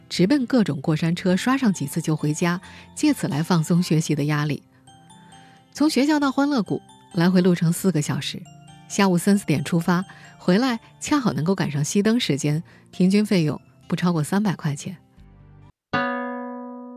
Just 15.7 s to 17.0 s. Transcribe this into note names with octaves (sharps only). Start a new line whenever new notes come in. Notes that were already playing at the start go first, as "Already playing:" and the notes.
B3 C#5 F5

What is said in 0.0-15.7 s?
直奔各种过山车，刷上几次就回家，借此来放松学习的压力。从学校到欢乐谷来回路程四个小时，下午三四点出发，回来恰好能够赶上熄灯时间，平均费用不超过三百块钱。